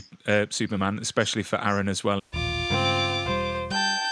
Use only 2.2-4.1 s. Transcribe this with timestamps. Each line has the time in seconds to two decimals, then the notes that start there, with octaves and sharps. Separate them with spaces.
2.34 D#1 A1 F4 D6
2.70 G2 C#3 G#3 C4
3.26 E1 G3 C5
3.71 G3 G5 A5 G6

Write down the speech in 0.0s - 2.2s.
uh, Superman, especially for Aaron as well.